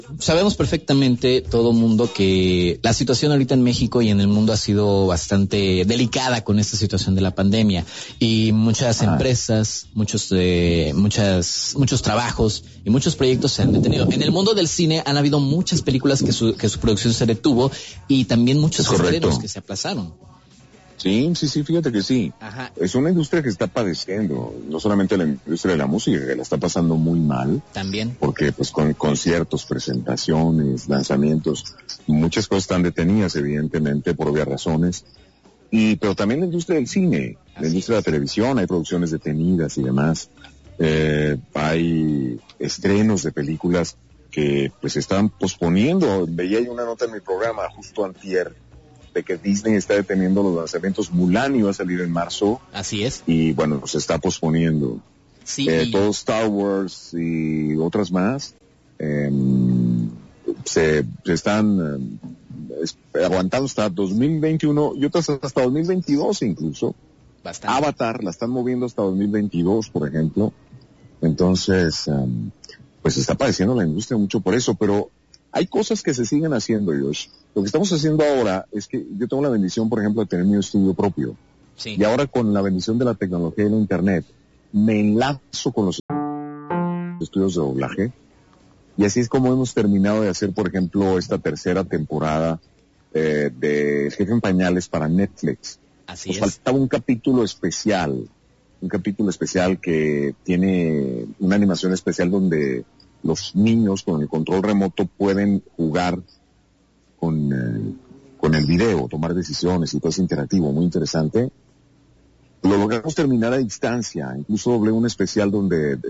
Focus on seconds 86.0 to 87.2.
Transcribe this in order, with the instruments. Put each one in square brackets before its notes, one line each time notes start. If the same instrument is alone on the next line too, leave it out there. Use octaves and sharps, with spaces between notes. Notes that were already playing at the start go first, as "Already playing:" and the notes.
[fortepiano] D3
F3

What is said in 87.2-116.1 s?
estudios de doblaje. Y así es como hemos terminado de hacer, por ejemplo, esta tercera temporada eh, de Jefe en Pañales para Netflix. Así Nos es. faltaba un capítulo especial, un capítulo especial que tiene una animación especial donde los niños con el control remoto pueden jugar con, eh, con el video, tomar decisiones y todo es interactivo, muy interesante. Lo logramos terminar a distancia, incluso doblé un especial donde eh,